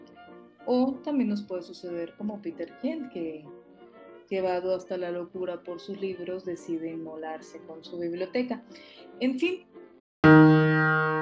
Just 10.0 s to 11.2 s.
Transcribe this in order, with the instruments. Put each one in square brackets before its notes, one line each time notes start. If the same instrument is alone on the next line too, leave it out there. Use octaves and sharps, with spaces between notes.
[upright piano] D#3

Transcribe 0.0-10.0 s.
O también nos puede suceder como Peter Kent, que llevado hasta la locura por sus libros, decide inmolarse con su biblioteca. En fin,